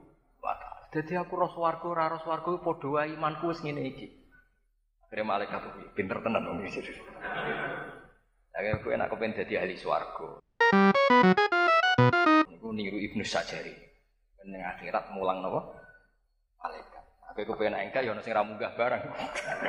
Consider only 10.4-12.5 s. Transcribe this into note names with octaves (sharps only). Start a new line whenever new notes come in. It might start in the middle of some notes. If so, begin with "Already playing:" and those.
A#4
G3
C#5
B3
F#3
G#4
F4
E5
F#5
B2
F4
D#4